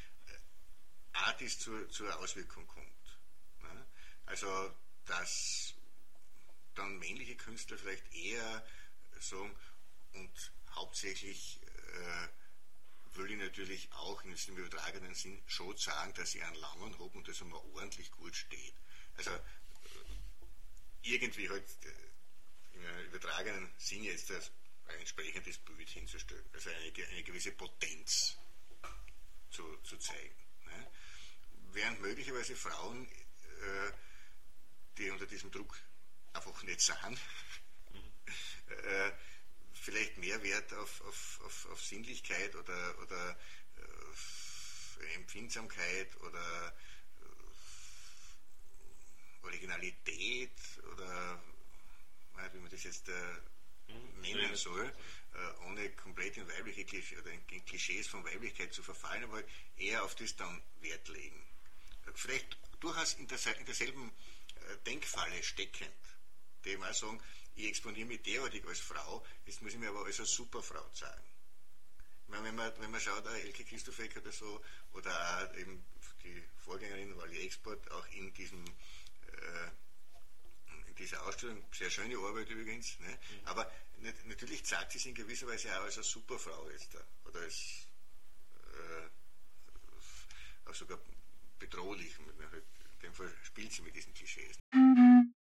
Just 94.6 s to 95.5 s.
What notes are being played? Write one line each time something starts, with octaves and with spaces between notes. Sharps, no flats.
C4
B3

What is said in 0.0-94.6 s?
äh, Artis zur, zur Auswirkung kommt. Ne? Also, dass dann männliche Künstler vielleicht eher sagen, und hauptsächlich äh, will ich natürlich auch in im übertragenen Sinn schon sagen, dass ich einen langen habe und das einmal ordentlich gut steht. Also äh, irgendwie halt äh, im übertragenen Sinn jetzt das ein entsprechendes Bild hinzustellen, also eine, eine gewisse Potenz zu, zu zeigen. Ne? Während möglicherweise Frauen, äh, die unter diesem Druck einfach nicht sind, äh, vielleicht mehr Wert auf, auf, auf, auf Sinnlichkeit oder, oder äh, Empfindsamkeit oder äh, Originalität oder wie man das jetzt äh, nennen soll, äh, ohne komplett in weibliche Klischees, oder in Klischees von Weiblichkeit zu verfallen, aber eher auf das dann Wert legen. Vielleicht durchaus in, der, in derselben äh, Denkfalle steckend, die mal sagen, ich exponiere mich derartig als Frau, jetzt muss ich mir aber als eine Superfrau zeigen. Ich meine, wenn man, wenn man schaut, Elke Christofek oder so, oder auch eben die Vorgängerin Valie Export, auch in diesem äh, diese Ausstellung, sehr schöne Arbeit übrigens, ne? Mhm. aber natürlich zeigt sie es in gewisser Weise auch als eine Superfrau jetzt da, oder als äh, auch sogar bedrohlich. Halt, in dem Fall spielt sie mit diesen Klischees.